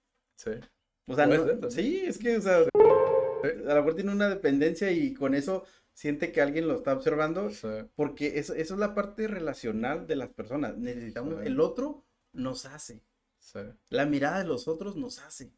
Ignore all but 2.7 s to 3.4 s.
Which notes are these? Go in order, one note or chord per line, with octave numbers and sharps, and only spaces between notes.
G#4
A4
A#4
C5